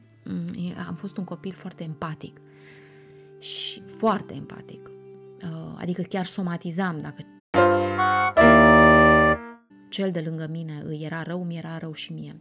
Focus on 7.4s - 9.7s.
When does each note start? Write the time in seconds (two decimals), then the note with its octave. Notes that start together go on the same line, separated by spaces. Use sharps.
7.54 G2 F4 C5
7.98 F#5 C#6
8.37 D#2 A#3 E4 D5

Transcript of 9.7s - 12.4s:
cel de lângă mine îi era rău, mi era rău și mie.